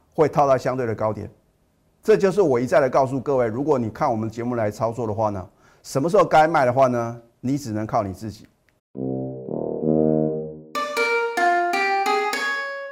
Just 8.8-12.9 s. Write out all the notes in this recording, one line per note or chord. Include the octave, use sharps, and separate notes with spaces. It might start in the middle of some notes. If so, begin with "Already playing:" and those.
C2
D#1
D#2
D5
A#4
F4
G4
G#4
C#5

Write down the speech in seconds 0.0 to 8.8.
会套到相对的高点。这就是我一再的告诉各位，如果你看我们节目来操作的话呢，什么时候该卖的话呢，你只能靠你自己。